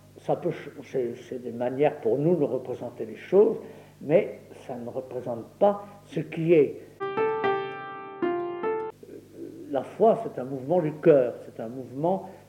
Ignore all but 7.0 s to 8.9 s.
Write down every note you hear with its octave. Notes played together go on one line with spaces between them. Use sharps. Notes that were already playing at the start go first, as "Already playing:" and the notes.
Already playing: G4
A4
G4
F4
A4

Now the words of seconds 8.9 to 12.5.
Euh, la foi, c'est un mouvement du cœur, c'est un mouvement